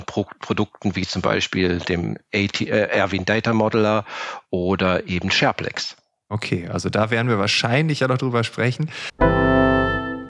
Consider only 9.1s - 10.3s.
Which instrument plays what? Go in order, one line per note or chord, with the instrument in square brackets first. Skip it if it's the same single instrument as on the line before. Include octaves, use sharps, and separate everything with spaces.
[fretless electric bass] G1 E3 [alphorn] C3 [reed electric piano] C4 E4 B4 [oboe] A4